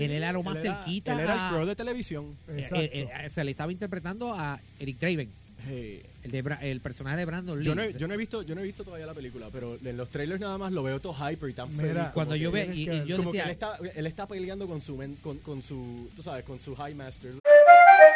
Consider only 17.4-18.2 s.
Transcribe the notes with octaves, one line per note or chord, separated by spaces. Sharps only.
D5
F5
G5
D#5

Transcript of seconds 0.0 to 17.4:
él era lo más Él era- cerquita. Él era el crow de televisión. eh, Exacto. eh, eh, se le estaba interpretando a Eric Draven, Hey. el, de Bra- el personaje de Brandon Lee. Yo no, he, yo, no he visto, yo no he visto todavía la película, pero en los trailers nada más lo veo todo hyper y tan Mira, feliz. Cuando yo que- ve, y, y que- yo como que decía, él está, él está peleando con su, men- con, con su, tú sabes, con su High Master.